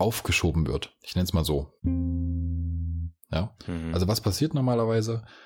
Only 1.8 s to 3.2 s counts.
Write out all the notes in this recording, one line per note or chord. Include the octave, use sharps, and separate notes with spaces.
E2 C4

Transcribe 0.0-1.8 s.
aufgeschoben wird. Ich nenne es mal so.